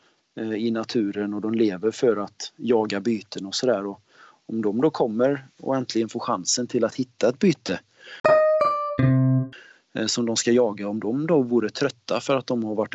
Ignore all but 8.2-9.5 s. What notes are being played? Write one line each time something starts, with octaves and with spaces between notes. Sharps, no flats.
D#5
D5
C3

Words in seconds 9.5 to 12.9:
eh, som de ska jaga, om de då vore trötta för att de har varit